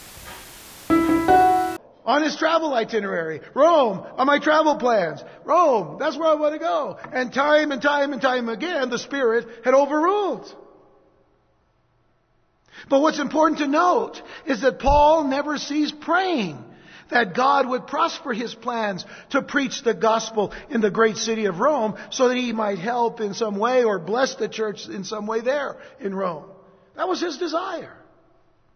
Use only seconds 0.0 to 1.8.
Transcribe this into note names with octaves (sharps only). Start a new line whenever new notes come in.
E4
E4
F#4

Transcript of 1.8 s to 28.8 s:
on his travel itinerary. Rome on my travel plans. Rome, that's where I want to go. And time and time and time again, the Spirit had overruled. But what's important to note is that Paul never ceased praying that God would prosper his plans to preach the gospel in the great city of Rome so that he might help in some way or bless the church in some way there in Rome. That was his desire.